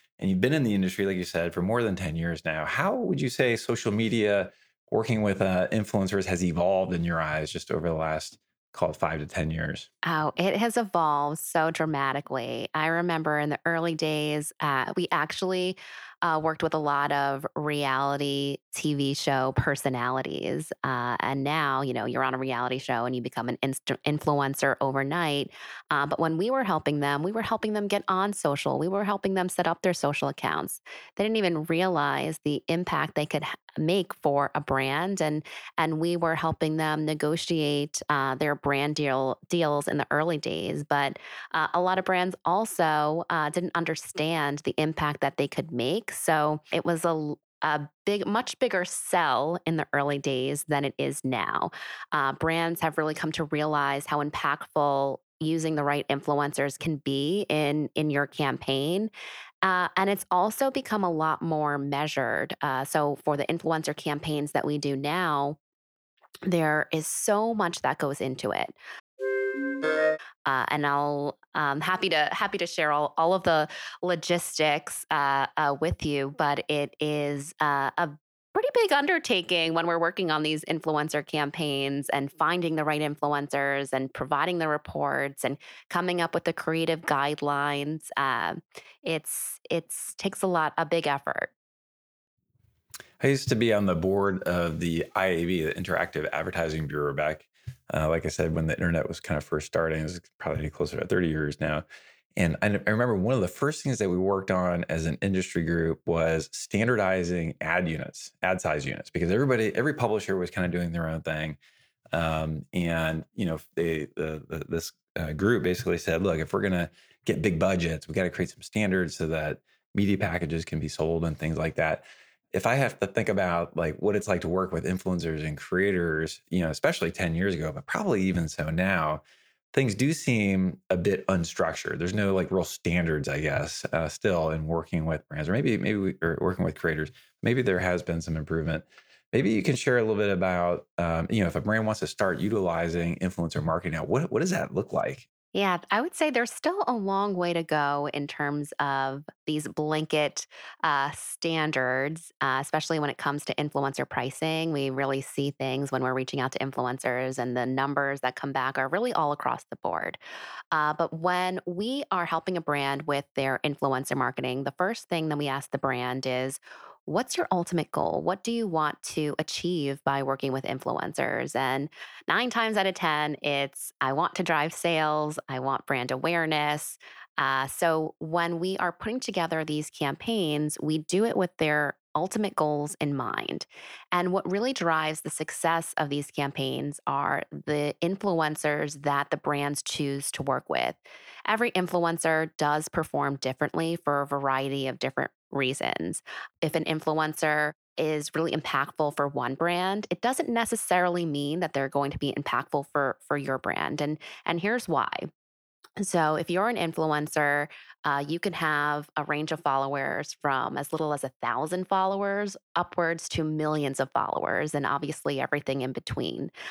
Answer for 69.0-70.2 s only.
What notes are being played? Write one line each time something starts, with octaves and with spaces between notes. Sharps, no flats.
G4 C5
C#4
D#3 C5
C5 D#5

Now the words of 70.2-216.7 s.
uh, and I'll um, happy to happy to share all, all of the logistics uh, uh, with you. But it is uh, a pretty big undertaking when we're working on these influencer campaigns and finding the right influencers and providing the reports and coming up with the creative guidelines. Uh, it's it's takes a lot, a big effort. I used to be on the board of the IAB, the Interactive Advertising Bureau, back, uh, like I said, when the internet was kind of first starting. It's probably closer to 30 years now. And I, remember one of the first things that we worked on as an industry group was standardizing ad units, ad size units, because everybody, every publisher was kind of doing their own thing. Um, and you know, they, the, the, this uh, group basically said, look, if we're going to get big budgets, we got to create some standards so that media packages can be sold and things like that. If I have to think about like what it's like to work with influencers and creators, you know, especially 10 years ago, but probably even so now, things do seem a bit unstructured. There's no like real standards, I guess, uh, still in working with brands, or maybe maybe we, or working with creators. Maybe there has been some improvement. Maybe you can share a little bit about, um, you know, if a brand wants to start utilizing influencer marketing now, what what does that look like? Yeah, I would say there's still a long way to go in terms of these blanket uh, standards, uh, especially when it comes to influencer pricing. We really see things when we're reaching out to influencers, and the numbers that come back are really all across the board. Uh, but when we are helping a brand with their influencer marketing, the first thing that we ask the brand is, what's your ultimate goal? What do you want to achieve by working with influencers? And nine times out of 10, it's I want to drive sales, I want brand awareness. Uh, so when we are putting together these campaigns, we do it with their ultimate goals in mind. And what really drives the success of these campaigns are the influencers that the brands choose to work with. Every influencer does perform differently for a variety of different reasons. If an influencer is really impactful for one brand, it doesn't necessarily mean that they're going to be impactful for for your brand. And and here's why. So, if you're an influencer, uh, you can have a range of followers from as little as a thousand followers upwards to millions of followers, and obviously everything in between.